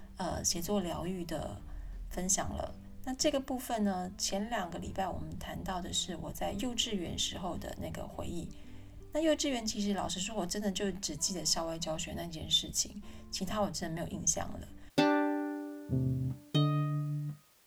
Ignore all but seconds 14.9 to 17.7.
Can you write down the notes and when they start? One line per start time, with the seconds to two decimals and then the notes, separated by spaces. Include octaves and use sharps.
14.98 D4 G4 A5
15.89 E2 A2 C3
16.55 D3 D#5